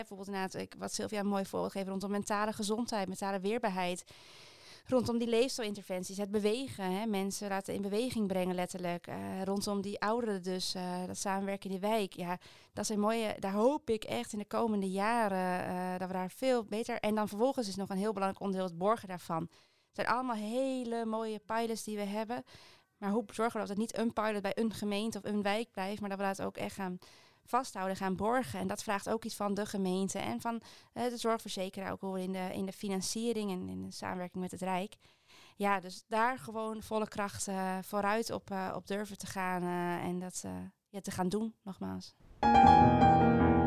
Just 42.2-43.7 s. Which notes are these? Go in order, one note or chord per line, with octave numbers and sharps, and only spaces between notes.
A#3 G#5
G5
E2 G#5
B2
E2 G5
A#3
E2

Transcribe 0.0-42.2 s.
Bijvoorbeeld inderdaad, wat Sylvia een mooi voorbeeld geeft rondom mentale gezondheid, mentale weerbaarheid. Rondom die leefstijlinterventies, het bewegen, hè, mensen laten in beweging brengen letterlijk. Uh, rondom die ouderen dus, uh, dat samenwerken in die wijk. Ja, dat zijn mooie, daar hoop ik echt in de komende jaren uh, dat we daar veel beter... En dan vervolgens is nog een heel belangrijk onderdeel het borgen daarvan. Zijn allemaal hele mooie pilots die we hebben. Maar hoe zorgen we dat het niet een pilot bij een gemeente of een wijk blijft, maar dat we dat ook echt gaan vasthouden, gaan borgen. En dat vraagt ook iets van de gemeente en van uh, de zorgverzekeraar, ook in de, in de financiering en in de samenwerking met het Rijk. Ja, dus daar gewoon volle kracht uh, vooruit op, uh, op durven te gaan en dat ja, te gaan doen, nogmaals.